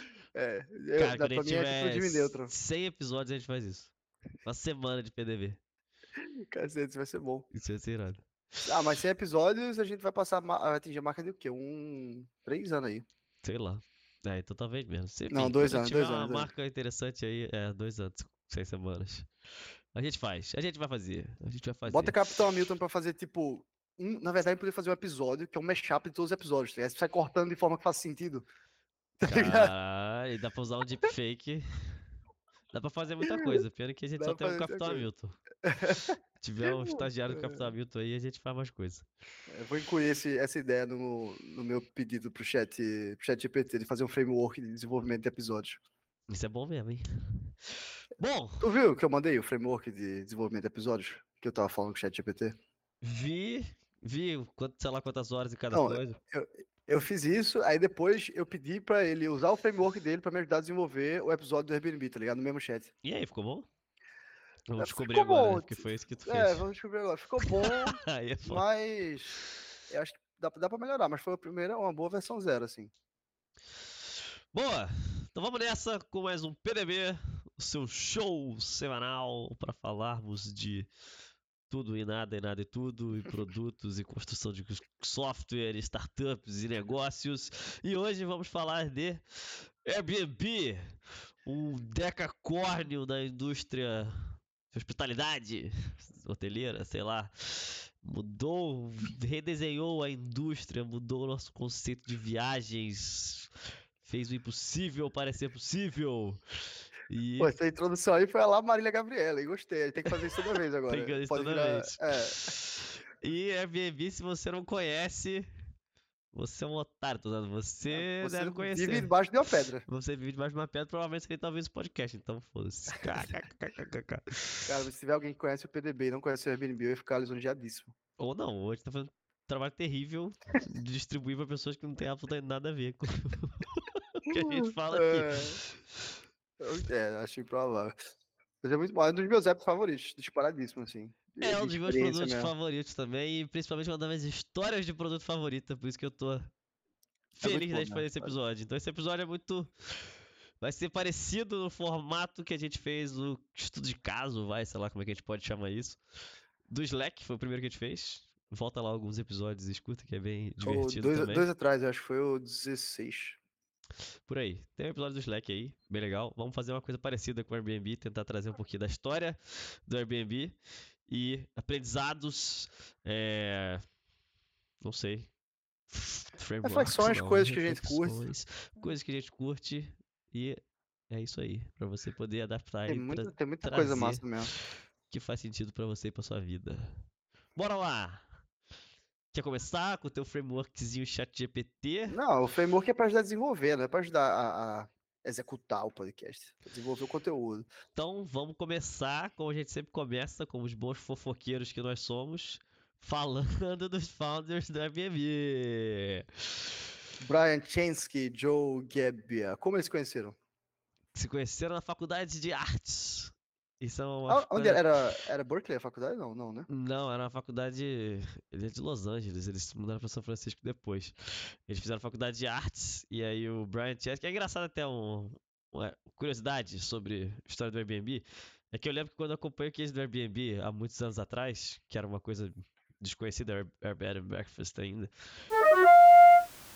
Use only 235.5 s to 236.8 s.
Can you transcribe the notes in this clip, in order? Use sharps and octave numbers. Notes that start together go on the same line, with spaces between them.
A4
D#5
F#4
F5